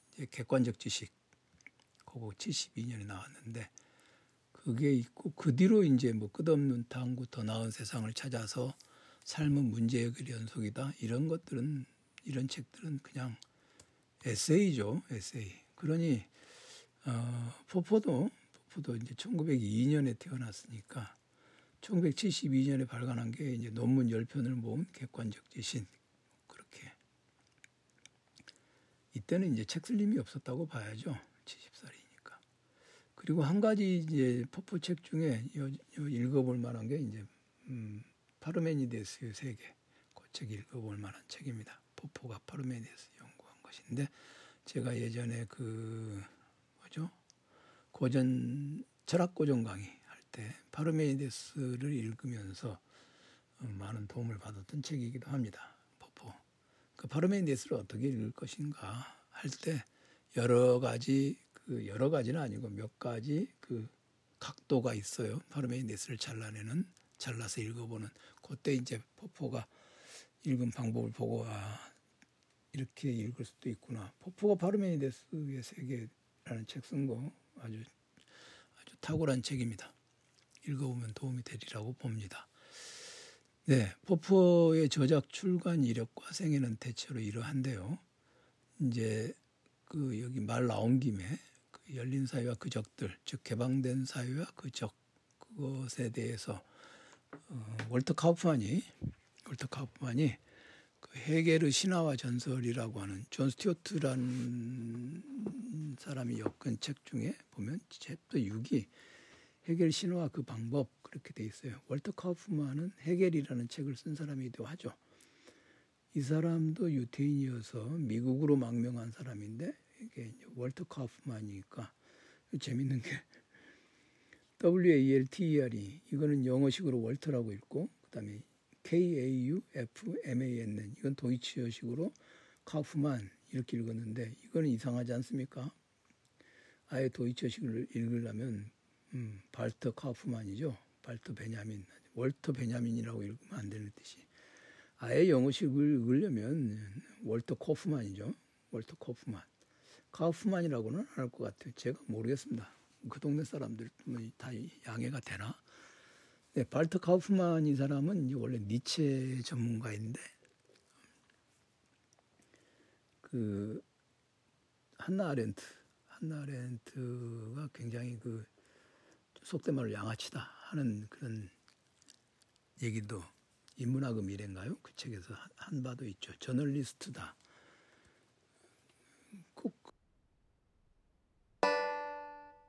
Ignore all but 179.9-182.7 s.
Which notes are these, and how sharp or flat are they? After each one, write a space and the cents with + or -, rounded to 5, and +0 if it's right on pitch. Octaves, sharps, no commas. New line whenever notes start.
D4 -5 B4 +0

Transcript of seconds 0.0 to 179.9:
객관적 지식 그거 72년에 나왔는데 그게 있고 그 뒤로 이제 뭐 끝없는 탐구 더 나은 세상을 찾아서 삶은 문제 해결 연속이다 이런 것들은 이런 책들은 그냥 에세이죠 에세이. 그러니 어, 포포도 포포도 이제 1902년에 태어났으니까 1972년에 발간한 게 이제 논문 10편을 모은 객관적 지신 그렇게 이때는 이제 책 쓸 힘이 없었다고 봐야죠. 70살이니까. 그리고 한 가지 이제 포포 책 중에 요, 요 읽어볼 만한 게 이제 음, 파르메니데스의 세계. 그 책 읽어볼 만한 책입니다. 포포가 파르메니데스 연구한 것인데 제가 예전에 그 뭐죠? 고전 철학 고전 강의 때 파르메니데스를 읽으면서 어, 많은 도움을 받았던 책이기도 합니다. 그 파르메니데스를 어떻게 읽을 것인가 할 때 여러 가지 그 여러 가지는 아니고 몇 가지 그 각도가 있어요. 파르메니데스를 잘라내는 잘라서 읽어보는 그때 이제 포포가 읽은 방법을 보고 아 이렇게 읽을 수도 있구나. 포포가 파르메니데스의 세계라는 책 쓴 거 아주 아주 탁월한 책입니다. 읽어보면 도움이 되리라고 봅니다. 네, 포포의 저작 출간 이력과 생애는 대체로 이러한데요. 이제 그 여기 말 나온 김에 그 열린 사회와 그 적들, 즉 개방된 사회와 그 적, 그것에 대해서 어, 월터 카우프만이 월터 카우프만이 그 헤겔의 신화와 전설이라고 하는 존 스튜어트라는 사람이 엮은 책 중에 보면 챕터 6이 헤겔 신화 그 방법 그렇게 돼 있어요. 월터 카우프만은 헤겔이라는 책을 쓴 사람이기도 하죠. 이 사람도 유태인이어서 미국으로 망명한 사람인데 이게 월터 카우프만이니까 재밌는 게 W A L T E R이 이거는 영어식으로 월터라고 읽고 그다음에 K A U F M A N 이건 도이치어식으로 카우프만 이렇게 읽었는데 이거는 이상하지 않습니까? 아예 도이치어식을 읽으려면 음, 발터 카우프만이죠. 발터 베냐민, 월터 베냐민이라고 읽으면 안 되는 뜻이. 아예 영어식을 읽으려면 월터 코프만이죠. 월터 코프만. 카우프만이라고는 안 할 것 같아요. 제가 모르겠습니다. 그 동네 사람들 다 양해가 되나? 네, 발터 카우프만 이 사람은 원래 니체 전문가인데 그 한나 아렌트, 한나 아렌트가 굉장히 그 속된 말로 양아치다 하는 그런 얘기도 인문학의 미래인가요? 그 책에서 한 바도 있죠. 저널리스트다. 꼭,